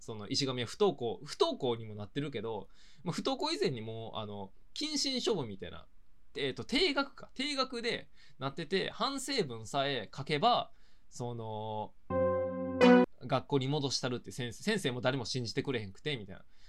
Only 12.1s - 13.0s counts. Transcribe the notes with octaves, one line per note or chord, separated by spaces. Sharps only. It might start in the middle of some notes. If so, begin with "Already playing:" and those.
Already playing: F#2 F#3 C4 C5
F#3 B3 B4